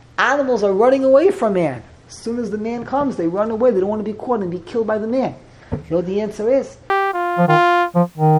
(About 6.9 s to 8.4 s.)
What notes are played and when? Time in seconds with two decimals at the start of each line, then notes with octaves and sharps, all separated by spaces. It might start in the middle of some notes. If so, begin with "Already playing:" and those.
Already playing: G4
7.13 F4
7.38 F3
7.48 D#3 F4
7.95 F3
8.18 D#3